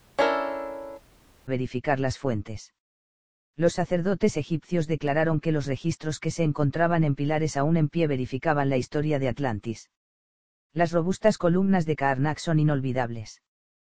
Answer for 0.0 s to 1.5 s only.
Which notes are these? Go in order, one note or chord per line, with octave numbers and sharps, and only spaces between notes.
C#4 D4 E4 A4 A#4